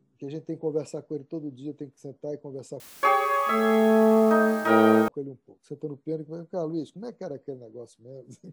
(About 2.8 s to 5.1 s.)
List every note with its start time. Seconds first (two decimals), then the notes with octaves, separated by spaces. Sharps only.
3.03 G4 G#4 C#5
3.49 A3 E5
4.31 D#4
4.65 A2 D#4 A#4 G5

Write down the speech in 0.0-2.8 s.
que a gente tem que conversar com ele todo dia, tem que sentar e conversar